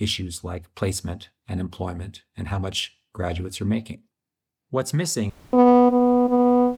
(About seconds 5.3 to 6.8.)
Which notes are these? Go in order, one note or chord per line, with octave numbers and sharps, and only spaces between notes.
B3
B3
B3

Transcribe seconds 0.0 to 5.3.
issues like placement and employment and how much graduates are making. What's missing,